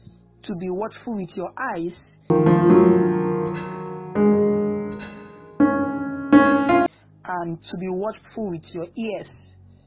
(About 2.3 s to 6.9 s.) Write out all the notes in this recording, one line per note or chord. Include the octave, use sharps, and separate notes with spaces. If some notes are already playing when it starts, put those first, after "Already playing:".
Already playing: D#3 F3
F3
F#3
G#3
C#4
C#4
F4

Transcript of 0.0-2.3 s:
to be watchful with your eyes,